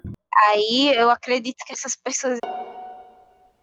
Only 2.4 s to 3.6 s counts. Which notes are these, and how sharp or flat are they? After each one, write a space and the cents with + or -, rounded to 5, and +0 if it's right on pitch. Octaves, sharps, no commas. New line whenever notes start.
A#4 +20 F#5 +0 A#5 +0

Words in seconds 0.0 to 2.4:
Aí eu acredito que essas pessoas